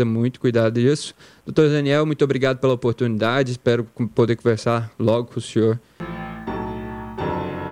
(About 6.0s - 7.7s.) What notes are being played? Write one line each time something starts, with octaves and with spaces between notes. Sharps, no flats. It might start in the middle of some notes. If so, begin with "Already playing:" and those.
Already playing: A1 A2 F3
B1 A2 F#3 A5
F#1 F2 D3 F#3 A5